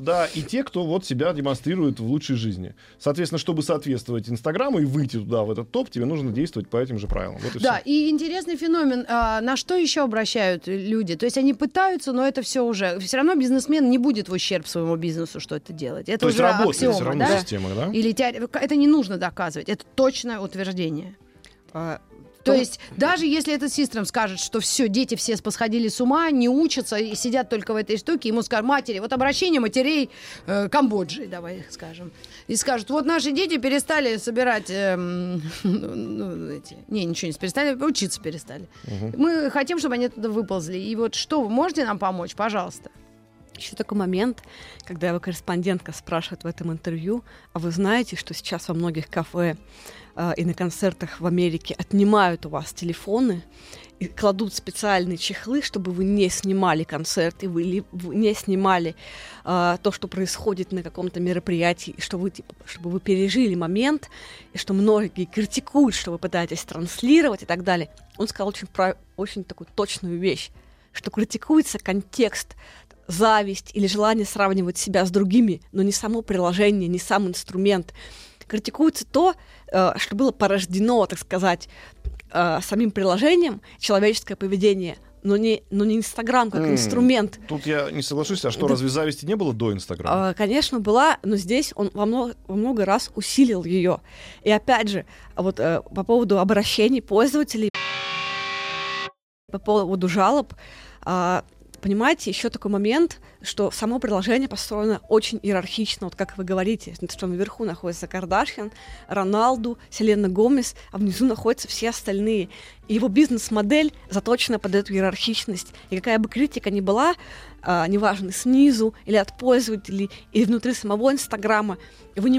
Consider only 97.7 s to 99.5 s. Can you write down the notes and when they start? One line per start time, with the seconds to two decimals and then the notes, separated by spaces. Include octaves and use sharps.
97.75 G4 C#5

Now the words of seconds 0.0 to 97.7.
да, и те, кто вот себя демонстрирует в лучшей жизни. Соответственно, чтобы соответствовать Инстаграму и выйти туда, в этот топ, тебе нужно действовать по этим же правилам. Вот и Да, всё. и интересный феномен. а, на что еще обращают люди? То есть они пытаются, но это все уже... Все равно бизнесмен не будет в ущерб своему бизнесу что это делать. Это То есть уже работает все аксиома, равно да? система, да? Или теор- это не нужно доказывать, это точное утверждение. А, То том- есть даже если этот систем скажет, что все, дети все посходили с ума, не учатся и сидят только в этой штуке, ему скажут, матери, вот обращение матерей э, Камбоджи, давай скажем, и скажут, вот наши дети перестали собирать, эм, ну, ну, эти, не, ничего не перестали, учиться перестали. Мы хотим, чтобы они туда выползли. И вот что, вы можете нам помочь, пожалуйста? Еще такой момент, когда его корреспондентка спрашивает в этом интервью, а вы знаете, что сейчас во многих кафе э, и на концертах в Америке отнимают у вас телефоны и кладут специальные чехлы, чтобы вы не снимали концерт, и вы, не снимали э, то, что происходит на каком-то мероприятии, и что вы, типа, чтобы вы пережили момент, и что многие критикуют, что вы пытаетесь транслировать и так далее. Он сказал очень, прав- очень такую точную вещь, что критикуется контекст, зависть или желание сравнивать себя с другими, но не само приложение, не сам инструмент. Критикуется то, э, что было порождено, так сказать, э, самим приложением, человеческое поведение, но не, но не Инстаграм как М, инструмент. Тут я не соглашусь, а что, Да. разве зависти не было до Инстаграма? А, Конечно, была, но здесь он во много, во много раз усилил ее. И опять же, вот э, по поводу обращений пользователей,